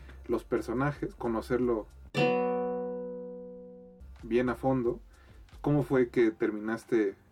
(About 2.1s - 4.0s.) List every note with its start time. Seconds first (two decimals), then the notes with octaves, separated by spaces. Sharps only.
2.15 F#3 B3 D5